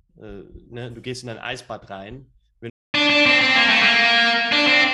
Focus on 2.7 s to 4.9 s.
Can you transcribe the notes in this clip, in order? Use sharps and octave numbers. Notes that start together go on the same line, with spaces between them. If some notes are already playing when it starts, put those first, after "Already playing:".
D4
D4
C4
C4
A#3
A3
A#3
D4
C4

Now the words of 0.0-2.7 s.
Äh, ne? Du gehst in ein Eisbad rein, wenn